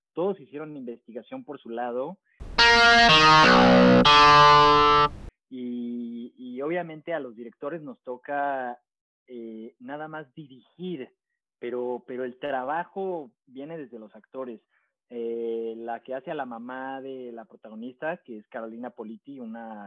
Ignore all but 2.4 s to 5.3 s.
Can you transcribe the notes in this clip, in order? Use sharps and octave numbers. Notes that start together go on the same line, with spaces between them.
A#3
D#3
B1
D3